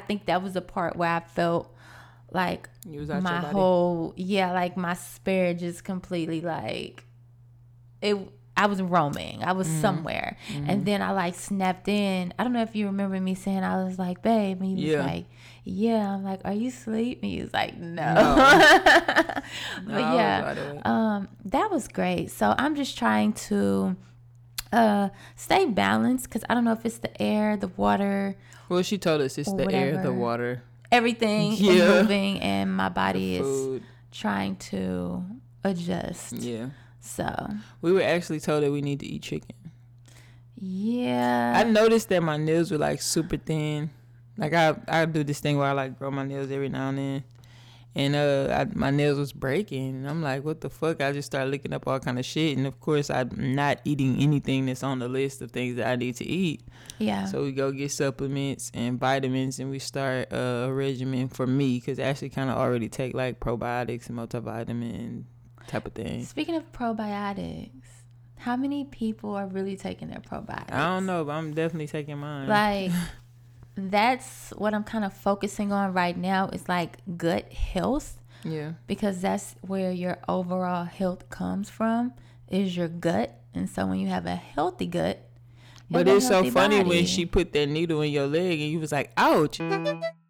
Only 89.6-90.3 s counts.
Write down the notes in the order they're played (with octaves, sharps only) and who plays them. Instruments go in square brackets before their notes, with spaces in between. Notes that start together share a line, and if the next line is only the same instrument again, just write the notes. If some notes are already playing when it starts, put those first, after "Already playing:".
Already playing: [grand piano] E3
[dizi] G4
D5
E5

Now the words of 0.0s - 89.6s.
think that was the part where I felt like You was my whole yeah like my spirit just completely like it i was roaming. I was Mm-hmm. somewhere. And then i like snapped in. I don't know if you remember me saying i was like babe and he was like yeah. I'm like are you asleep and he was like no, No. but No, yeah. um that was great. So i'm just trying to uh stay balanced because i don't know if it's the air the water Well, she told us it's the air, the water, everything is moving and my body is trying to adjust. Yeah. So, We were actually told that we need to eat chicken. yeah. I noticed that my nails were like super thin. Like I, I do this thing where I like grow my nails every now and then, and uh, I, my nails was breaking. And I'm like, what the fuck? I just started looking up all kind of shit, and of course, I'm not eating anything that's on the list of things that I need to eat. yeah. So we go get supplements and vitamins, and we start uh, a regimen for me because actually, kind of already take like probiotics and multivitamin type of thing. Speaking of probiotics, how many people are really taking their probiotics? I don't know, but I'm definitely taking mine. Like, that's what I'm kind of focusing on right now is like gut health yeah, because that's where your overall health comes from is your gut. And so when you have a healthy gut, But it's so funny body. when she put that needle in your leg and you was like, ouch.